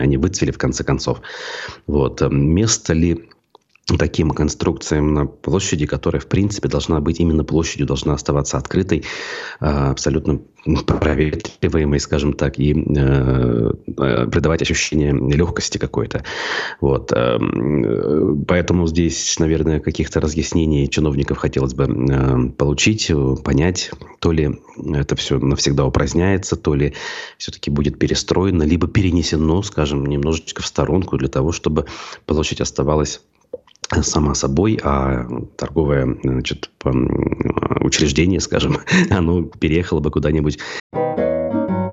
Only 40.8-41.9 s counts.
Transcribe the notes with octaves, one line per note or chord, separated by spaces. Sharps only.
B2 D#3 B4 C5
E2 B4 C#5 D#5 F5
A#3 C#4 D#4
G2 F#3